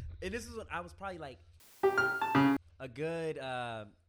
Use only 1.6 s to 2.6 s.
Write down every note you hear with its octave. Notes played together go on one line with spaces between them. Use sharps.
G4
F6
A5
C#3